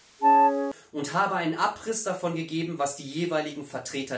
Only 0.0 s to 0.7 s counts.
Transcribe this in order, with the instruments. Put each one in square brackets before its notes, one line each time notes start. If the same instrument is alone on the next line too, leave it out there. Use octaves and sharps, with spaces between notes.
[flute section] C#4 G#4 C#5 A5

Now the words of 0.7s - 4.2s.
und habe einen Abriss davon gegeben, was die jeweiligen Vertreter